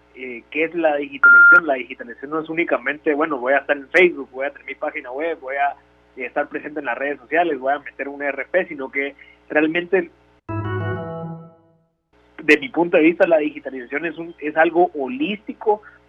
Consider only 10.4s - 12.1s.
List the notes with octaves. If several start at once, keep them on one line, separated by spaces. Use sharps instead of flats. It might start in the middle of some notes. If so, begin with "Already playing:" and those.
G#2 E4
G#2 F#4
E3 F#4
E3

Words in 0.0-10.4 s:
eh, qué es la digitalización. La digitalización no es únicamente, bueno, voy a estar en Facebook, voy a tener mi página web, voy a eh, estar presente en las redes sociales, voy a meter un ERP, sino que realmente,